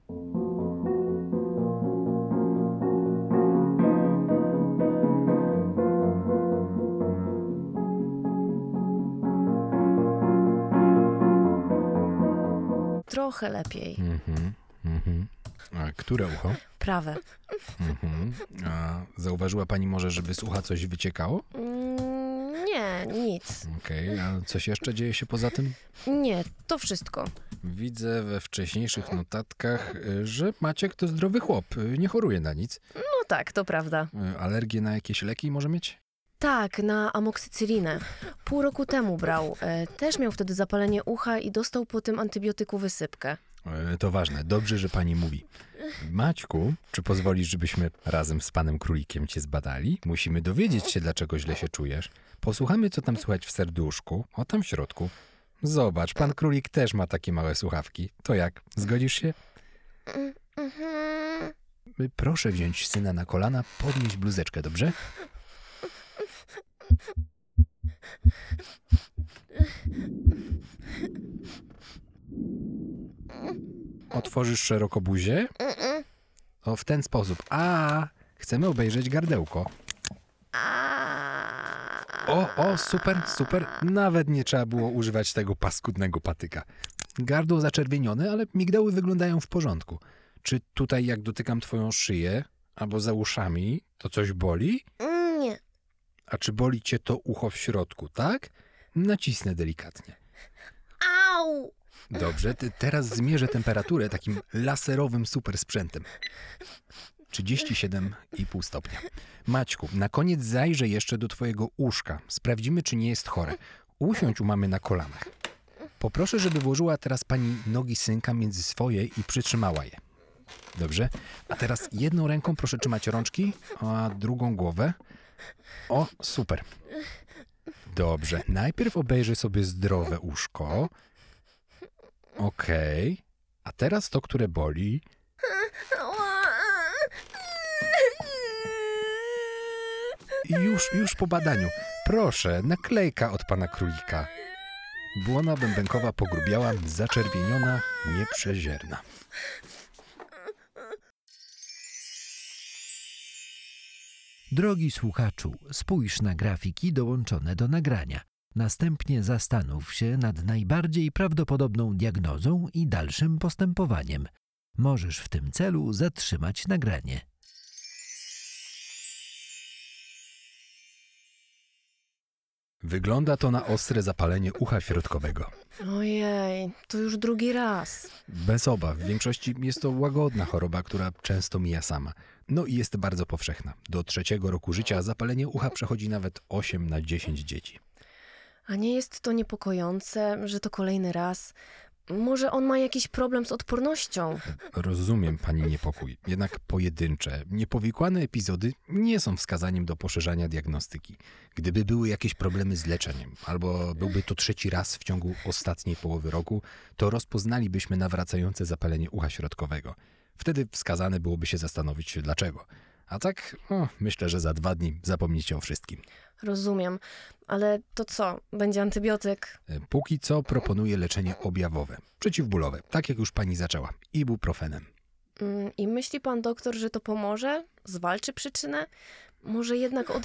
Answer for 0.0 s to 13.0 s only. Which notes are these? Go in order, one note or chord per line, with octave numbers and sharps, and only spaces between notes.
F2
F3 B3 F#4
F2
F3 B3 F#4
F2
F3 B3 F#4
A#2
F3 A#3 C#4 F#4
A#2
F3 A#3 C#4 F#4
A#2
F3 A#3 C#4 F#4
A#2
F3 A#3 C#4 F#4
C#3
F3 B3 D#4
C#3
F3 B3 D#4
C#3
F3 B3 D#4
C#3
F3 B3 D#4
F#2
F3 B3 F4 B4
F#2
F3 B3 F4 B4
F#2
F3 B3 F4 B4
F#2
F3 B3 F4 B4
C#3
F#3 C#4 G#4
C#3
F#3 C#4 G#4
C#3
F#3 C#4 G#4
C#3
F#3 C#4 G#4
A#2
F#3 C#4 F4
A#2
F#3 C#4 F4
A#2
F#3 C#4 F4
A#2
F#3 C#4 F4
F2
F3 B3 D#4
F2
F3 B3 D#4
F2
F3 B3 D#4